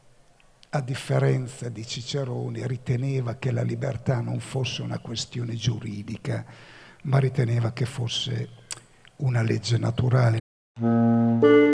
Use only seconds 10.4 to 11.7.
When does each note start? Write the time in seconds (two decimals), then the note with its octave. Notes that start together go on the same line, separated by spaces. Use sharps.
10.79 A#2
11.43 D4 A4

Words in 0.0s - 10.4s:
a differenza di Cicerone, riteneva che la libertà non fosse una questione giuridica, ma riteneva che fosse una legge naturale